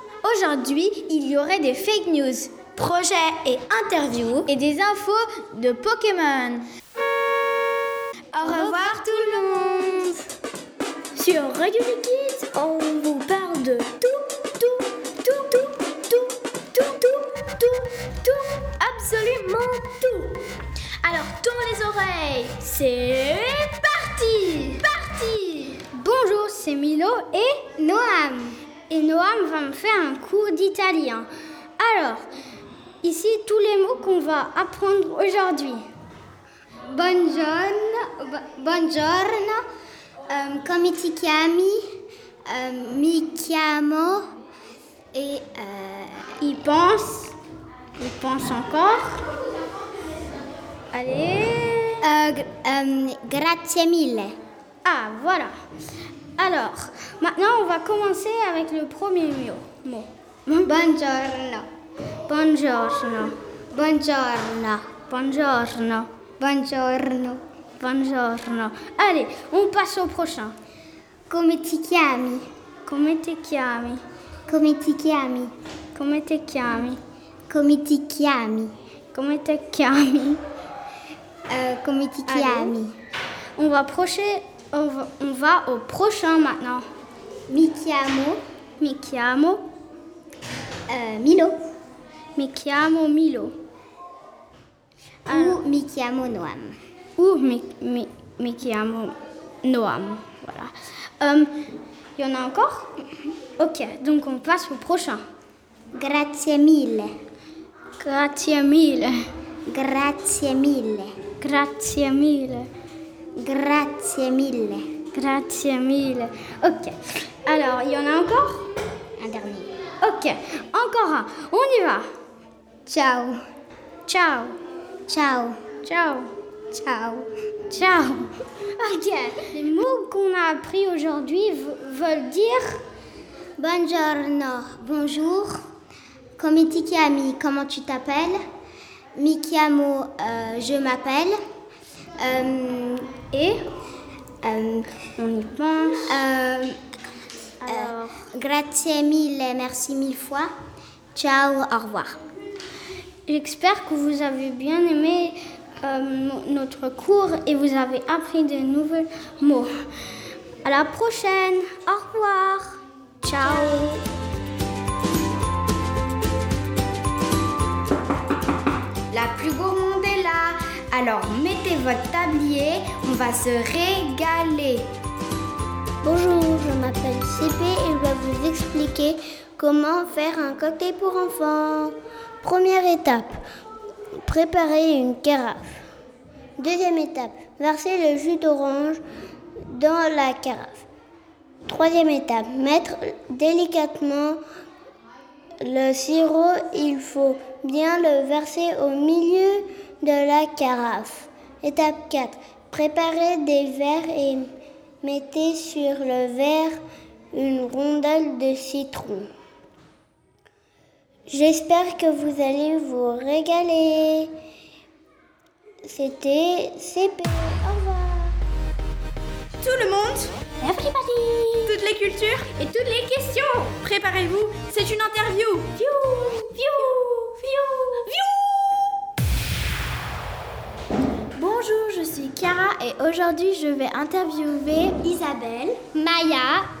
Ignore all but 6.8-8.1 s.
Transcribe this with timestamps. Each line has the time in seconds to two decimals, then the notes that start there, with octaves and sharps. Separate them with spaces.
6.96 A#4 C#5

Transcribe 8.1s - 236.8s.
Au, revoir, tout le monde Sur Radio Kids, on vous parle de tout, tout, tout, tout, tout, tout, tout, tout, tout, absolument tout. Alors tourne les oreilles, c'est parti Parti Bonjour, c'est Milo et Noam. Et Noam va me faire un cours d'italien. Alors, ici tous les mots qu'on va apprendre aujourd'hui. Buongiorno, bu- buongiorno, euh, come ti chiami? Euh, mi chiamo. Et euh, il pense, il pense encore. Allez. Euh, gr- euh, grazie mille. Ah, voilà. Alors, maintenant, on va commencer avec le premier mot. mot. Buongiorno. Buongiorno. Buongiorno. Buongiorno. Buongiorno. Buongiorno. Allez, on passe au prochain. Come ti chiami? Come ti chiami? Come ti chiami? Come ti chiami? Come ti chiami? Come ti chiami? Euh, come ti chiami? On va, procher, on, va, on va au prochain maintenant. Mi chiamo. Mi chiamo. Euh, Milo. Mi chiamo Milo. Ou mi chiamo Noam. Ou mi chiamo Noam. Voilà. Euh, Il y en a encore? Ok, donc on passe au prochain. Grazie mille. Grazie mille. Grazie mille. Grazie mille. Grazie mille. Grazie mille. Ok. Alors, il y en a encore? Un dernier. Ok, encore un. On y va. Ciao. Ciao. Ciao. Ciao. Ciao. Ciao. Ok. Les mots qu'on a appris aujourd'hui veulent dire Buongiorno, bonjour. Come ti chiami, comment tu t'appelles? Mi chiamo, euh, je m'appelle. Euh, et? Euh, on y pense. Euh, grazie mille, merci mille fois. Ciao, au revoir. J'espère que vous avez bien aimé euh, no- notre cours et vous avez appris de nouveaux mots. À la prochaine. Au revoir. Ciao. La plus gourmande est là. Alors mettez votre tablier, on va se régaler. Bonjour, je m'appelle CP et je vais vous expliquer comment faire un cocktail pour enfants. Première étape, préparer une carafe. Deuxième étape, verser le jus d'orange dans la carafe. Troisième étape, mettre délicatement le sirop. Il faut bien le verser au milieu de la carafe. Étape 4. Préparez des verres et mettez sur le verre une rondelle de citron. J'espère que vous allez vous régaler. C'était CP. Au revoir. Tout le monde Toutes les cultures et toutes les questions Préparez-vous, c'est une interview Viou Viou Viou Viou Bonjour, je suis Cara et aujourd'hui je vais interviewer Isabelle Maya